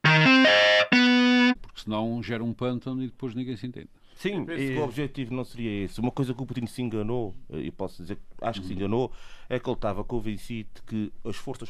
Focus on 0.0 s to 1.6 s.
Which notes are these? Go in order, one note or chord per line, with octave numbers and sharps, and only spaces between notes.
D#3
C4
C5 D#5
B3